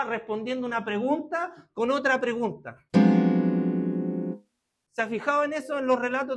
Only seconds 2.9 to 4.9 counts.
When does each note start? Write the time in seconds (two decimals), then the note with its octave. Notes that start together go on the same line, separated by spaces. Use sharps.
2.94 F3 F#3 G#3 B3 C4 D4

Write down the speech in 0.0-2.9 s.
respondiendo una pregunta con otra pregunta.